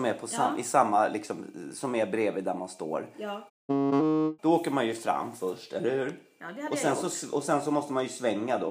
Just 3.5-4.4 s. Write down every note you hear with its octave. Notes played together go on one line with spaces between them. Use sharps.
C#3
C#3
D#3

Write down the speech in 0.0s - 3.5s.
är, på sam, Ja. i samma, liksom, som är bredvid där man står. Ja.